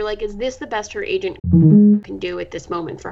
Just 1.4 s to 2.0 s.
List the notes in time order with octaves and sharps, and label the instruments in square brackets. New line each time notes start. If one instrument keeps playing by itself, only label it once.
[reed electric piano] F2
E3
D#3
G#3